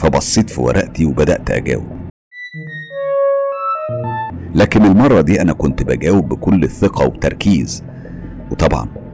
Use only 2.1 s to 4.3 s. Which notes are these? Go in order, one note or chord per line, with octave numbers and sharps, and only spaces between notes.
B6
D#3
A#6
C#5
E6
D#5
A#2
A5